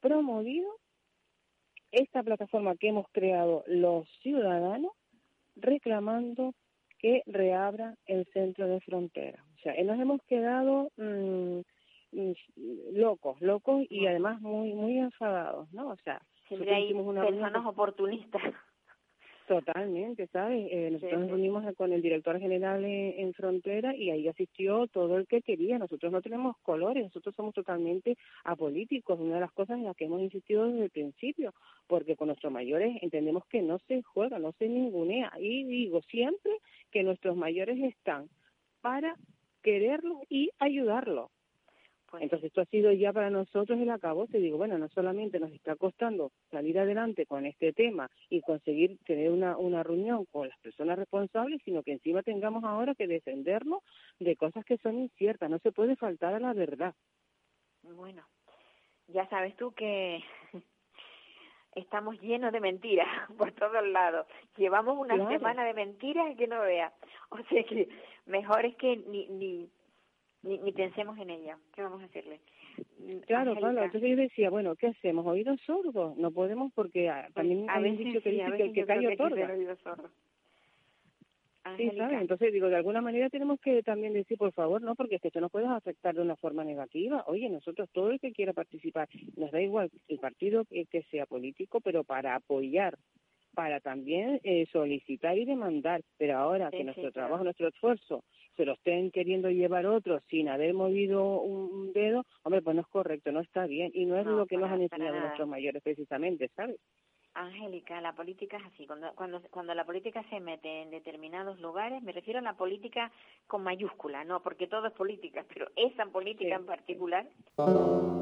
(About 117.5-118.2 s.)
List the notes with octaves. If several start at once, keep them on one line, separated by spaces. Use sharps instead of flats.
D3
F#3
F2